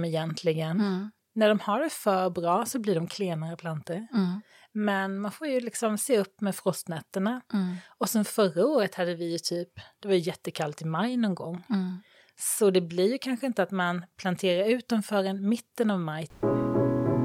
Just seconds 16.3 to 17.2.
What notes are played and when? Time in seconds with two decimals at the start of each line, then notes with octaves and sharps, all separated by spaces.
16.43 B2 G#3 C#4 E4
16.74 B2 G#3 C#4 E4
17.06 B2 G#3 C#4 E4